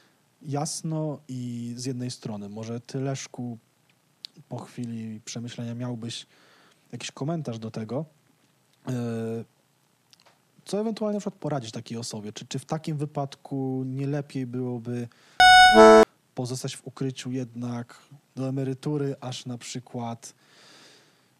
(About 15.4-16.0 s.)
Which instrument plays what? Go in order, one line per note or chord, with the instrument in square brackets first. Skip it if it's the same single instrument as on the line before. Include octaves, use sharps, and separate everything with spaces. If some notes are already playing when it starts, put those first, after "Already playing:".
Already playing: [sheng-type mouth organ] F#5
A3 E4 A4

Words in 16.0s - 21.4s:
pozostać w ukryciu jednak do emerytury, aż na przykład